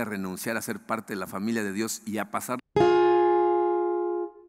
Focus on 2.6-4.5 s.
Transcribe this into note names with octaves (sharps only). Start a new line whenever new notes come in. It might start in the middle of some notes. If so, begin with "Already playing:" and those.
F4 G#4